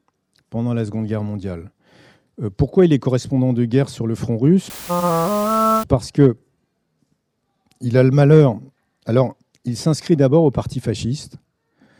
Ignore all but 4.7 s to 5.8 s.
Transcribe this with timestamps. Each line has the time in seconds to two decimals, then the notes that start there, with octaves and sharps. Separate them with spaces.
4.89 F3
5.01 F3
5.09 E3
5.28 G#3
5.48 A3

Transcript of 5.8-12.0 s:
Parce que il a le malheur. Alors, il s'inscrit d'abord au parti fasciste,